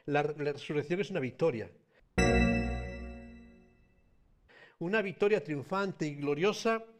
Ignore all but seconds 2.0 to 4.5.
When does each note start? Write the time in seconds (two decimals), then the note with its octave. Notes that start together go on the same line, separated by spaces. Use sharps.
2.18 B1 F#3 A#3 B6 E7